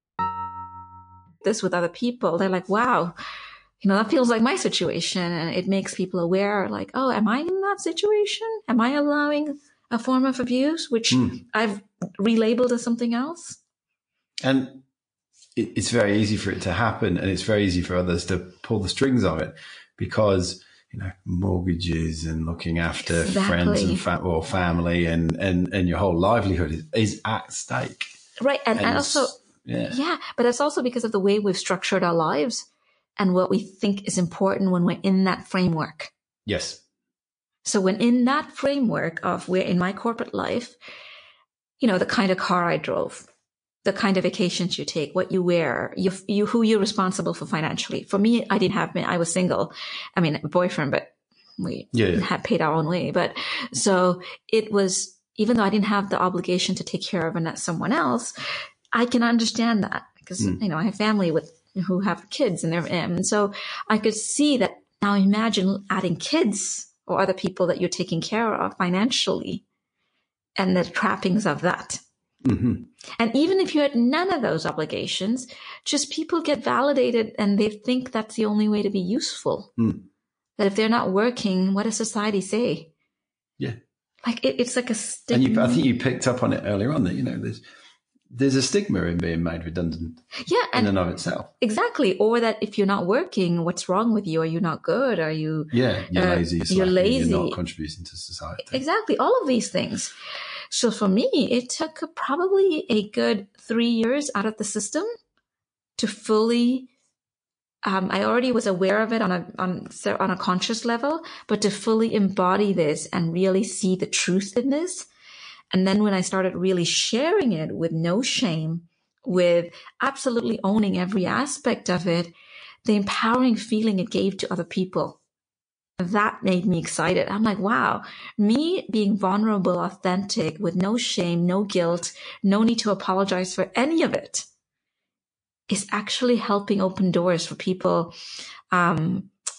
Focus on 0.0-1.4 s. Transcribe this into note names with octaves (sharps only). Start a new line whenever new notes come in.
F#2 A#5 E6